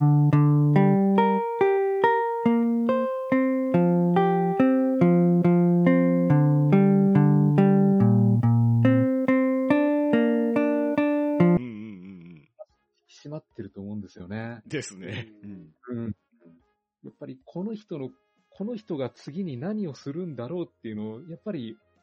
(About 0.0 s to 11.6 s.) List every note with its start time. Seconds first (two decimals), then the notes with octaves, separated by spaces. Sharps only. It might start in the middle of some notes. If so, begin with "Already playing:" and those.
Already playing: D3
0.33 D3
0.76 G3
1.18 A#4
1.61 G4
2.04 A#4
2.46 A#3
2.89 C5
3.32 C4
3.74 F3
4.16 G4
4.60 C4
5.01 F3
5.44 F3
5.87 C4
6.30 D3
6.73 G3
7.15 D3
7.58 G3
8.00 A#2
8.43 A#2
8.85 C4
9.28 C4
9.70 D4
10.13 A#3
10.56 D4
10.98 D4
11.40 F3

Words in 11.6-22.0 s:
うん。う引ん。き締まってると思うんですよね。ですね。うん。うん。やっぱりこの人の、この人が次に何をするんだろうっていうのを、やっぱり